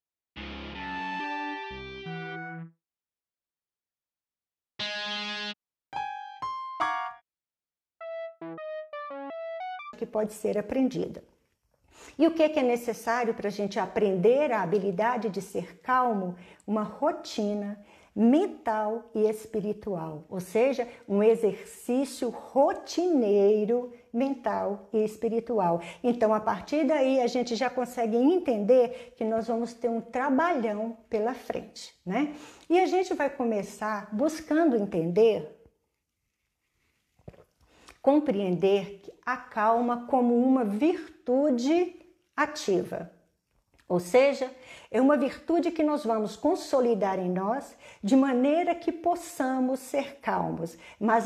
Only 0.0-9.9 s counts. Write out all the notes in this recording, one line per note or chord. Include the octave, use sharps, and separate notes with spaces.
C#2 G#2 F3
F#2 A5
D4 G4 G5
C2
E3 F#5
G#3
G5 G#5
C6
F5 F#5 A#5 C#6 D6 G#6
E5
E3
D#5
D5
C#4
E5
F#5
D6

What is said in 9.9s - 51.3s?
que pode ser aprendida. E o que é necessário para a gente aprender a habilidade de ser calmo? Uma rotina mental e espiritual, ou seja, um exercício rotineiro mental e espiritual. Então, a partir daí, a gente já consegue entender que nós vamos ter um trabalhão pela frente, né? E a gente vai começar buscando entender, compreender a calma como uma virtude ativa. Ou seja, é uma virtude que nós vamos consolidar em nós de maneira que possamos ser calmos. Mas